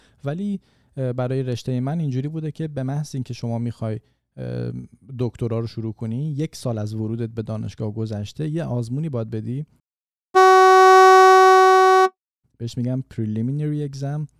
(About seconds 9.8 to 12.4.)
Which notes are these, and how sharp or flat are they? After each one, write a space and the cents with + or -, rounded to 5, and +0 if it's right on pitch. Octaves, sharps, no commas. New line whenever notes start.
F#4 +30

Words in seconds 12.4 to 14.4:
بهش میگیم preliminary exam